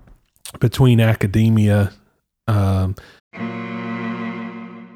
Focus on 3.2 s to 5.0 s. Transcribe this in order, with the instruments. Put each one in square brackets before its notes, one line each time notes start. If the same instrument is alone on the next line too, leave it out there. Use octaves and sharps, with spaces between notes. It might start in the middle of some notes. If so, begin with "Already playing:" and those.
[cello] A#2 F#3